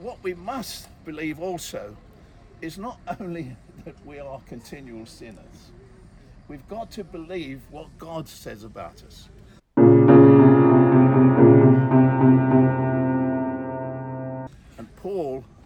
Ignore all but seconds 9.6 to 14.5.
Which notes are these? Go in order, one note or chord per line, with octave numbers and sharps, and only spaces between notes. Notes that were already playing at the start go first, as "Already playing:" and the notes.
A#2 C#3
A#2 C#3
C3
C3
C3
C3
A#2 C#3
C3
C3
C3
C3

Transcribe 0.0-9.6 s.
what we must believe also is not only that we are continual sinners, we've got to believe what God says about us.